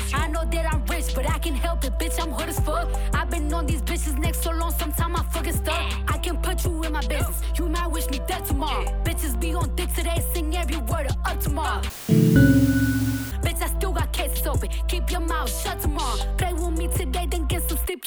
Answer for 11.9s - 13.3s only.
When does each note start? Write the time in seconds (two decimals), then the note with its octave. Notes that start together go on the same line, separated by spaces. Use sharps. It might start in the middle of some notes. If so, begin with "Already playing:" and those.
12.09 B2 D#3 F3 A3
12.35 C2 A2 C3 C4 C#4 F#6